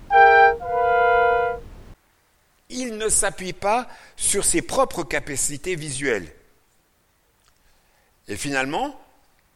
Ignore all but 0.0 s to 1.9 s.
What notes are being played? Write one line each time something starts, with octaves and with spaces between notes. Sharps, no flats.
G#4 A#4 E5 G5
A#4 B4 F5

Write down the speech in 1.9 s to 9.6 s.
Il ne s'appuie pas sur ses propres capacités visuelles. Et finalement,